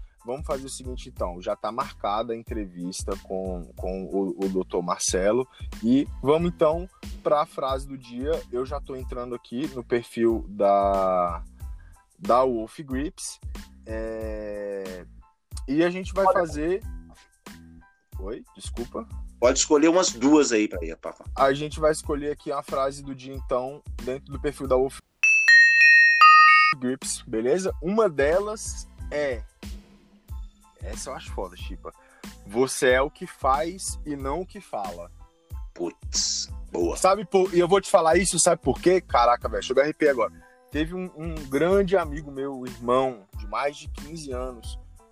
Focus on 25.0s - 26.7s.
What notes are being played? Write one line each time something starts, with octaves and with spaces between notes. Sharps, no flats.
E7
A#6
D#7
D#6
C#7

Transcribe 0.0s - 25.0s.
Vamos fazer o seguinte, então. Já está marcada a entrevista com, com o, o doutor Marcelo. E vamos, então, para a frase do dia. Eu já estou entrando aqui no perfil da, da Wolf Grips. É... E a gente vai fazer. Oi, desculpa. Pode escolher umas duas aí para ir, Pafa. A gente vai escolher aqui a frase do dia, então, dentro do perfil da Wolf